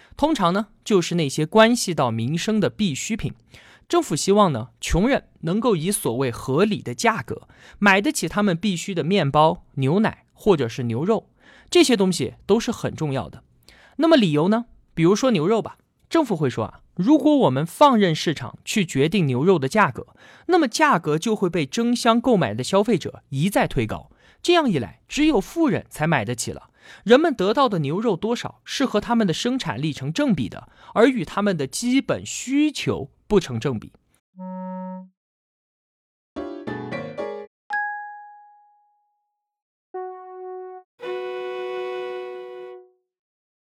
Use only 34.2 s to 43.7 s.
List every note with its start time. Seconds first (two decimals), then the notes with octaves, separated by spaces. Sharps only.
34.36 F#3
36.36 D4 E4 F4 G4 C#5
36.67 G2 B2 A3 G#4 A6
36.91 G#1 A#3 C5 C#5 B6 D7
37.18 G#3 G#4 A#4 C#5 D5
37.70 G#5 G#6
39.94 F#4
41.00 F#4 B4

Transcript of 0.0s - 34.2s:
通常呢就是那些关系到民生的必需品。政府希望呢，穷人能够以所谓合理的价格买得起他们必须的面包、牛奶或者是牛肉，这些东西都是很重要的。那么理由呢？比如说牛肉吧，政府会说啊，如果我们放任市场去决定牛肉的价格，那么价格就会被争相购买的消费者一再推高。这样一来，只有富人才买得起了。人们得到的牛肉多少是和他们的生产力成正比的，而与他们的基本需求不成正比。